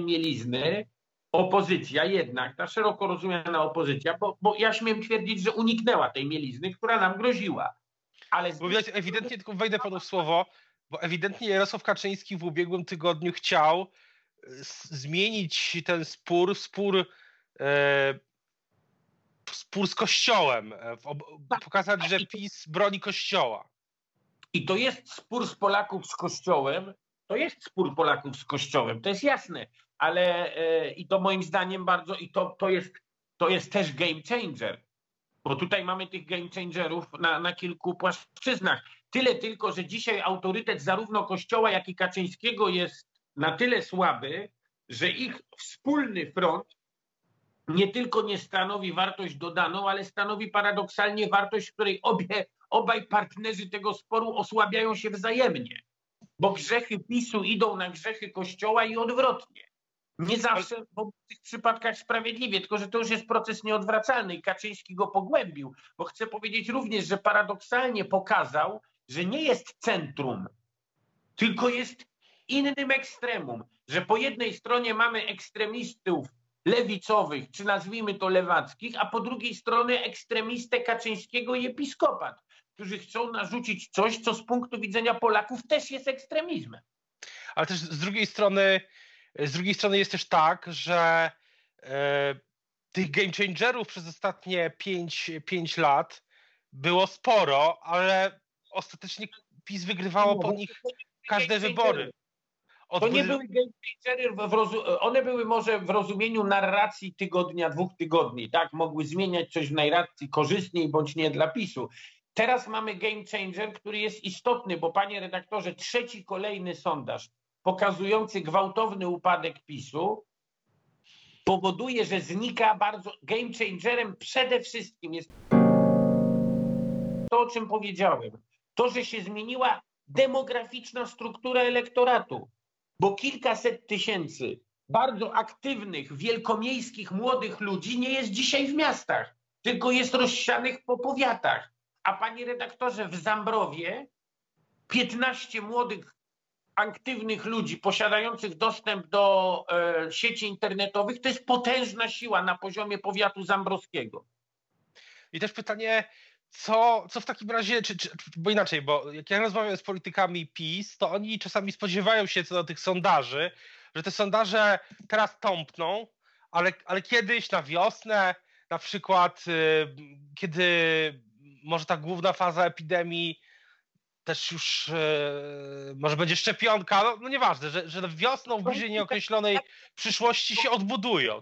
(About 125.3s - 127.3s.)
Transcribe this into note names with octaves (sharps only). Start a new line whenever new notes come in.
C3 D#3 F#3 A#3 C#4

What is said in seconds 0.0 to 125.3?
mielizny, opozycja jednak, ta szeroko rozumiana opozycja, bo, bo ja śmiem twierdzić, że uniknęła tej mielizny, która nam groziła. Ale bo widać, ewidentnie, tylko wejdę panu w słowo, bo ewidentnie Jarosław Kaczyński w ubiegłym tygodniu chciał zmienić ten spór, spór, e, spór z Kościołem, e, pokazać, że PiS broni Kościoła. I to jest spór z Polaków z Kościołem, to jest spór Polaków z Kościołem, to jest jasne, ale e, i to moim zdaniem bardzo, i to, to, jest, to jest też game changer, bo tutaj mamy tych game changerów na, na kilku płaszczyznach. Tyle tylko, że dzisiaj autorytet zarówno Kościoła, jak i Kaczyńskiego jest na tyle słaby, że ich wspólny front nie tylko nie stanowi wartość dodaną, ale stanowi paradoksalnie wartość, w której obie, obaj partnerzy tego sporu osłabiają się wzajemnie. Bo grzechy PiSu idą na grzechy Kościoła i odwrotnie. Nie zawsze w tych przypadkach sprawiedliwie, tylko że to już jest proces nieodwracalny i Kaczyński go pogłębił, bo chcę powiedzieć również, że paradoksalnie pokazał, że nie jest centrum, tylko jest innym ekstremum, że po jednej stronie mamy ekstremistów lewicowych, czy nazwijmy to lewackich, a po drugiej stronie ekstremistę Kaczyńskiego i episkopat, którzy chcą narzucić coś, co z punktu widzenia Polaków też jest ekstremizmem. Ale też z drugiej strony, z drugiej strony jest też tak, że e, tych game changerów przez ostatnie 5, 5 lat było sporo, ale ostatecznie PiS wygrywało po nich każde wybory. Od... To nie były game changery, one były może w rozumieniu narracji tygodnia, dwóch tygodni, tak? Mogły zmieniać coś w narracji korzystniej bądź nie dla PiSu. Teraz mamy game changer, który jest istotny, bo panie redaktorze, trzeci kolejny sondaż pokazujący gwałtowny upadek PiSu powoduje, że znika bardzo game changerem przede wszystkim jest